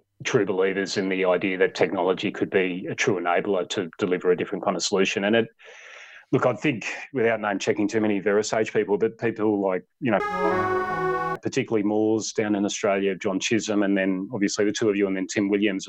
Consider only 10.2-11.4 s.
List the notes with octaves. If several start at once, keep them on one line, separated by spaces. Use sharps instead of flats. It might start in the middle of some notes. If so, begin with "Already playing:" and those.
Already playing: G#4
F#3
E4
G#2 F#4
G#2
E3
E3